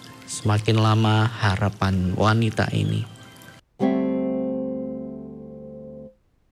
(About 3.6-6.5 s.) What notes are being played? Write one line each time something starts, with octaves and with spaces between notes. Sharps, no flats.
D2 G3 A3 C4 C#5 E5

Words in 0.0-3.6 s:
semakin lama harapan wanita ini